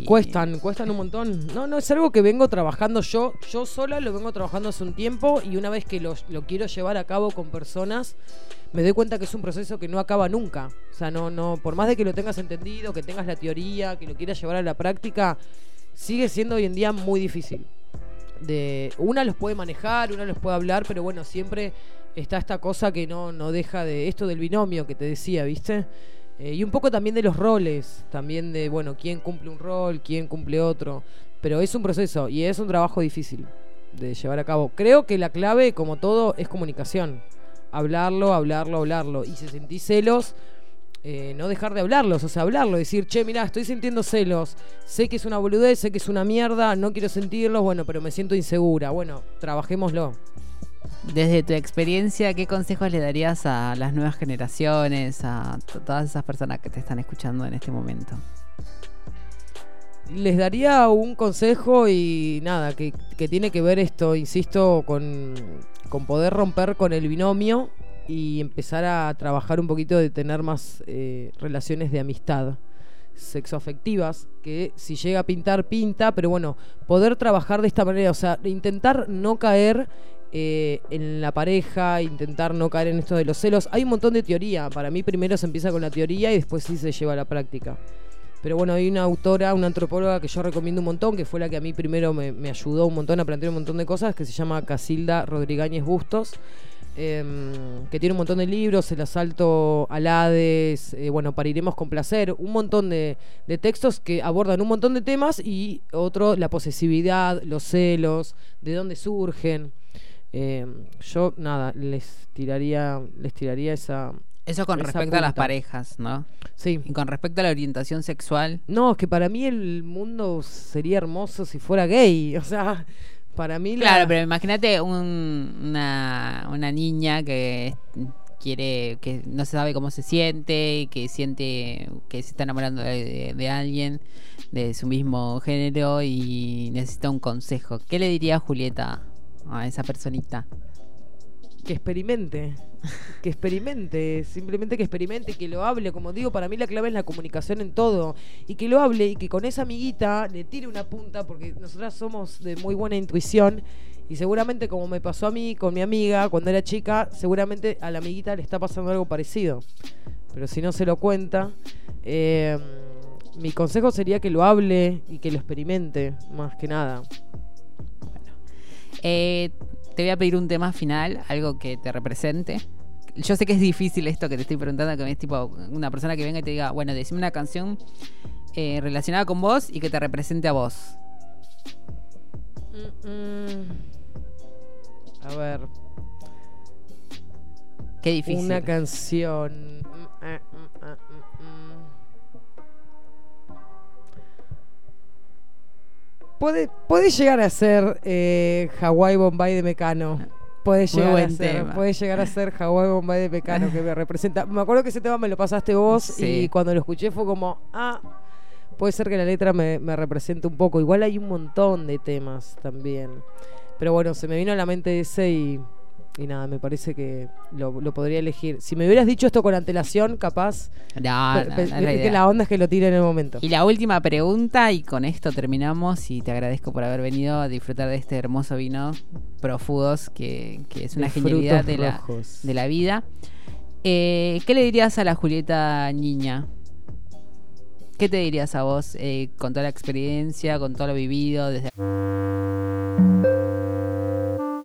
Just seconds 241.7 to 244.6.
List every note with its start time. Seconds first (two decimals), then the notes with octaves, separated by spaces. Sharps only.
241.76 G2
242.98 F#3
243.24 C5
244.38 D4